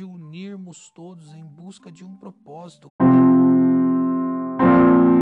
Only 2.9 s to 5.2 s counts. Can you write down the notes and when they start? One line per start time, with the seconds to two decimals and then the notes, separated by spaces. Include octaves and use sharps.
3.00 C3 F3 C4
4.59 A#2 F3 C4